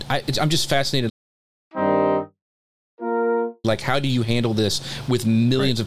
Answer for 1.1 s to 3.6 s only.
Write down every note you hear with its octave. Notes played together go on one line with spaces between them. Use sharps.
G2 D#3 G3 C4 D#4
A#3 F4 A#4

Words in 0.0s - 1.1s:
I, am just fascinated.